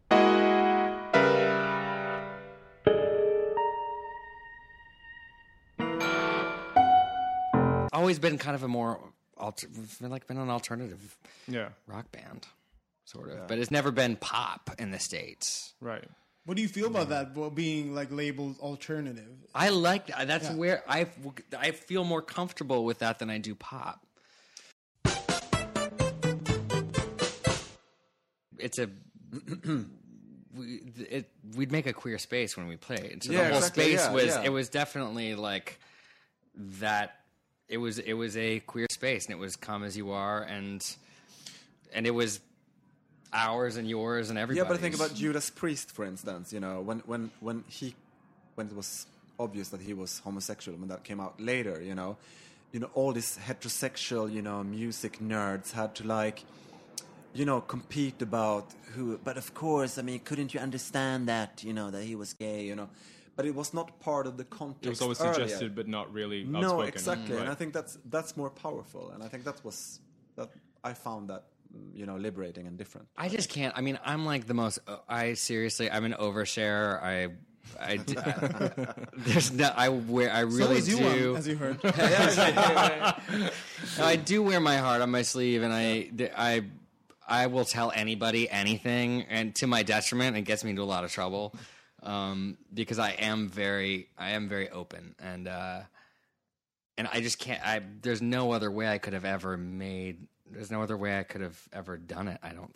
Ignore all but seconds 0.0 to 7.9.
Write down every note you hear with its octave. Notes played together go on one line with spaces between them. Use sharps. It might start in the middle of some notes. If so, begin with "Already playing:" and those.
G#3 A#3 E4 F#4 D#5 F#5
C#3 G3 A#4 B4 E5 F5
G#4 A4 D5 D#5
A#5
E3 A#3 A#4 F5
F#3 A3 A4 D5 F6 D7
F#5
F1